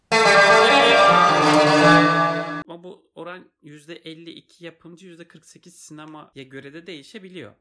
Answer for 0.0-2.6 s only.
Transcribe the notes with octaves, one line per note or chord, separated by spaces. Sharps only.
A3
G3
G3
A3
A#3
C#4
A#3
G3
F3
D3
D3
D3
D3
E3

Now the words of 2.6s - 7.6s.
Ama bu oran %52 yapımcı, %48 sinemaya göre de değişebiliyor.